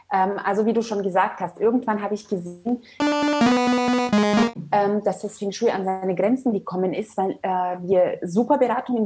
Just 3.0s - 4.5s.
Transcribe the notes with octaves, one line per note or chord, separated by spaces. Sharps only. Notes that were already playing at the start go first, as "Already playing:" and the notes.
Already playing: D4
A#3
B3
G#3
A#3